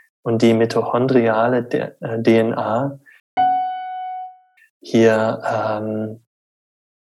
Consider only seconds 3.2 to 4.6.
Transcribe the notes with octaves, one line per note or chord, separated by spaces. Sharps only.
F#5